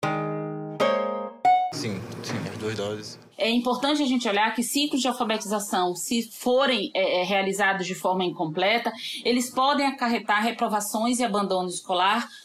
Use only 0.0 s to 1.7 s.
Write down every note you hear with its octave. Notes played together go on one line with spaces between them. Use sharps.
D#3 G#3
G#3 A#3 C5 C#5
F#5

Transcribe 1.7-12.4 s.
Sim, sim, as duas doses. É importante a gente olhar que ciclos de alfabetização, se forem é, é realizados de forma incompleta, eles podem acarretar reprovações e abandono escolar